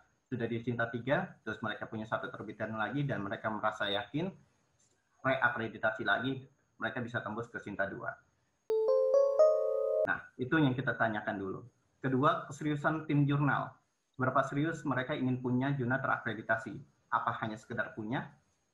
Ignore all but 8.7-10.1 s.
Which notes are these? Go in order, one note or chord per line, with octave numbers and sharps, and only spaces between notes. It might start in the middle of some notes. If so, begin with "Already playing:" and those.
Already playing: A4
C5
C#5
D#5